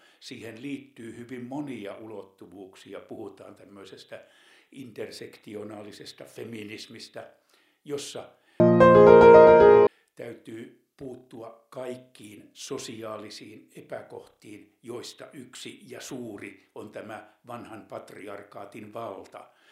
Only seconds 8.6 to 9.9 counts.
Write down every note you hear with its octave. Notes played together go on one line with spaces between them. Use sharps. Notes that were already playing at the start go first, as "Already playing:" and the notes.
Already playing: A#2 F3 D#5
C5
G#4
A#4
A#4
D#5
A#4
G#4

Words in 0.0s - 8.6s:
siihen liittyy hyvin monia ulottuvuuksia. Puhutaan tämmöisestä intersektionaalisesta feminismistä, jossa